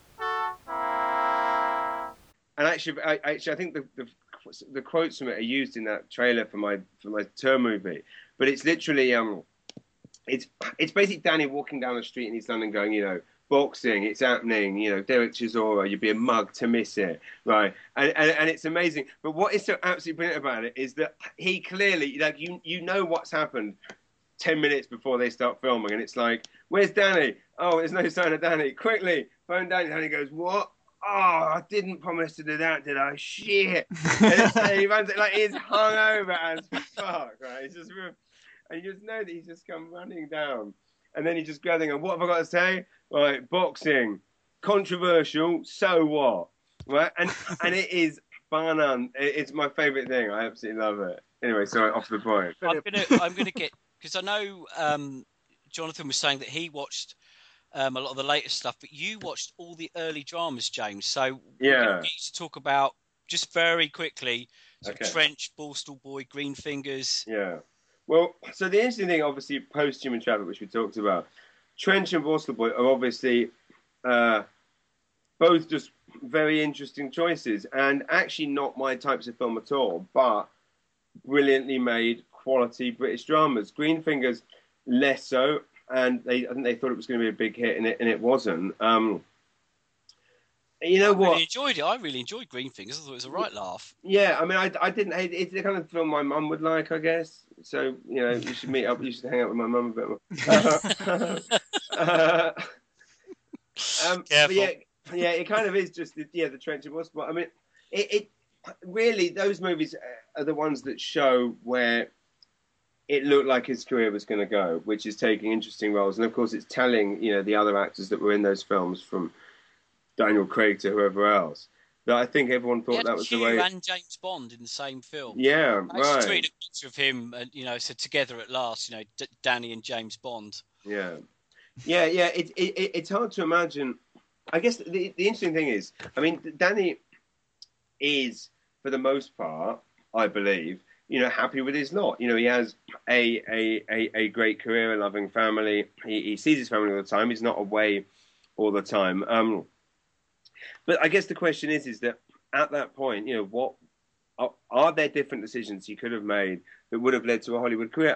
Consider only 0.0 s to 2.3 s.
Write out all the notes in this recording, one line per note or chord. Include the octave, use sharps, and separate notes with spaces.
F#4 A4
A#3 C4 E4